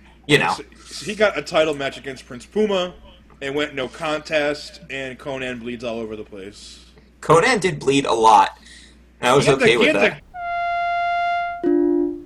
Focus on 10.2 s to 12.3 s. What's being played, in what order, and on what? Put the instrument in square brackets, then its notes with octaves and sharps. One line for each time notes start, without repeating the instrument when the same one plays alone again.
[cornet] F5
[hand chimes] D4 F4